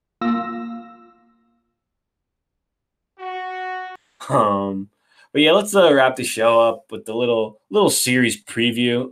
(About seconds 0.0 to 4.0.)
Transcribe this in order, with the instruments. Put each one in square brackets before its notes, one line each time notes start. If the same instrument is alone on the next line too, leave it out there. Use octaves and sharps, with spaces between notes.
[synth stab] A#3 F4 F5 E6 A#6
[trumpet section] F#4